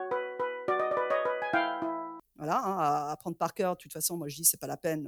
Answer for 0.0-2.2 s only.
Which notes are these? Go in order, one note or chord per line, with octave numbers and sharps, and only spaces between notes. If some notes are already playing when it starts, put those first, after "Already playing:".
Already playing: F#4 C#5
B4
B4
F#4 D5
D#5
D5
B4
C#5 D#5
B4
G#5
E4 F5 G5
E4